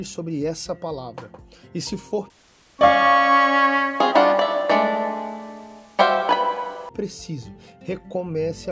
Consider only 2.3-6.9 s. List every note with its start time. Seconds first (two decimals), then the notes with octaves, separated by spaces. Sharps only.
2.81 C#4 D5 F5 C#6
4.00 C4 F4 G#4
4.15 G3 D4 F4 F#4 F#5
4.39 D5 E5
4.69 G#3 A3 D4 D5
5.99 F#4 G4 C5 E5 F5
6.29 B4 G#5 B5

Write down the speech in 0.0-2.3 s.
sobre essa palavra. E se for